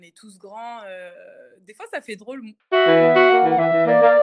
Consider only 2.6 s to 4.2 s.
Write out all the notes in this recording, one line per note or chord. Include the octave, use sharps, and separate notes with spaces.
F#4 E5
E3
B3
F#4
A#3 F#5
E3
F#5
E3 E5
E3
A#3 D5
A#3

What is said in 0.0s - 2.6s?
est tous grands, des fois ça fait drôle,